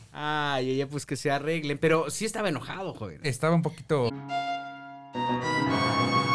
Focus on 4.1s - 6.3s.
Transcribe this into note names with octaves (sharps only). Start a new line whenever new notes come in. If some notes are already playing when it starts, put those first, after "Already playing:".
Already playing: C#3
F5
B2 A#5
B2
D#3 B5
C#3
F#2
G#2 C#6
A#2
B2
C#3